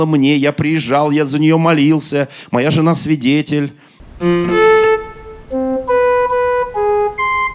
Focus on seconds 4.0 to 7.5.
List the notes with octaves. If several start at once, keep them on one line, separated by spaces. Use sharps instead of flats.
F3
A4
C4
B4
B4
G#4
C6